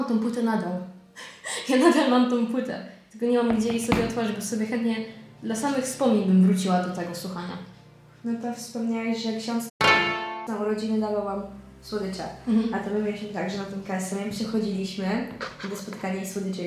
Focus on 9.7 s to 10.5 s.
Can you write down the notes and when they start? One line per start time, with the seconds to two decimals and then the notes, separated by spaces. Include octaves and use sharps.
9.81 A3
9.84 F4
9.87 A4